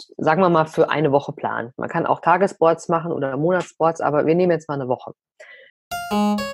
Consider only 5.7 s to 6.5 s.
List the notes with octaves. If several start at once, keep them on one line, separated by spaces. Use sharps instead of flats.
F5
G#3
C#5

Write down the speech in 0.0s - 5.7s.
sagen wir mal, für eine Woche plant. Man kann auch Tagesboards machen oder Monatsboards, aber wir nehmen jetzt mal eine Woche.